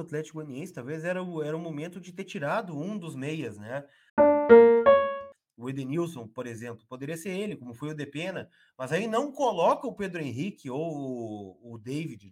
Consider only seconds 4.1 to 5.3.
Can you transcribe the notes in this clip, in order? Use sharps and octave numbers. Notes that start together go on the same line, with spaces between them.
D4
A#3
C#5